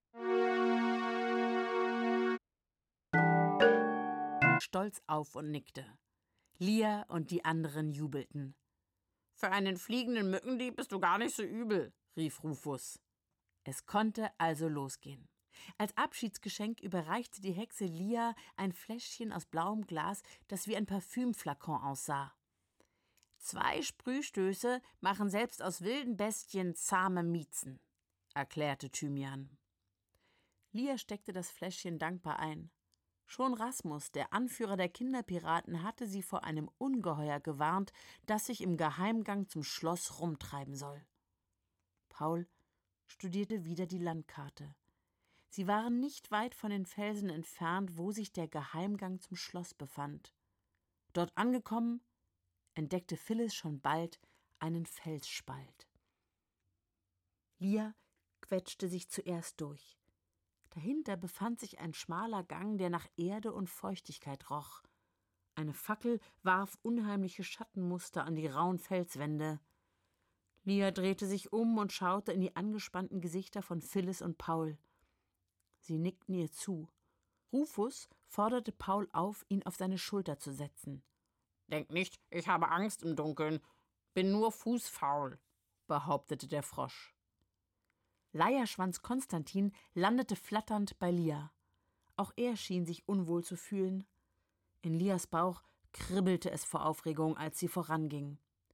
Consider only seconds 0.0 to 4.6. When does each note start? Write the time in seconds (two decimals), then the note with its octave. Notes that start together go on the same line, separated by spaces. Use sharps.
0.13 A#3 F#4
3.13 D3 E3 G3 F#6 B6
3.60 A3 F#4 A#4 C#5 G5 G#6
4.42 C3 D#3 A#3 E4 F4 F#6 C7 E7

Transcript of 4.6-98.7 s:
stolz auf und nickte. Lia und die anderen jubelten. Für einen fliegenden Mückendieb bist du gar nicht so übel, rief Rufus. Es konnte also losgehen. Als Abschiedsgeschenk überreichte die Hexe Lia ein Fläschchen aus blauem Glas, das wie ein Parfümflakon aussah. Zwei Sprühstöße machen selbst aus wilden Bestien zahme Miezen, erklärte Thymian. Lia steckte das Fläschchen dankbar ein. Schon Rasmus, der Anführer der Kinderpiraten, hatte sie vor einem Ungeheuer gewarnt, das sich im Geheimgang zum Schloss rumtreiben soll. Paul studierte wieder die Landkarte. Sie waren nicht weit von den Felsen entfernt, wo sich der Geheimgang zum Schloss befand. Dort angekommen, entdeckte Phyllis schon bald einen Felsspalt. Lia quetschte sich zuerst durch. Dahinter befand sich ein schmaler Gang, der nach Erde und Feuchtigkeit roch. Eine Fackel warf unheimliche Schattenmuster an die rauen Felswände. Lia drehte sich um und schaute in die angespannten Gesichter von Phyllis und Paul. Sie nickten ihr zu. Rufus forderte Paul auf, ihn auf seine Schulter zu setzen. Denk nicht, ich habe Angst im Dunkeln. Bin nur fußfaul, behauptete der Frosch. Leierschwanz Konstantin landete flatternd bei Lia. Auch er schien sich unwohl zu fühlen. In Lias Bauch kribbelte es vor Aufregung, als sie voranging.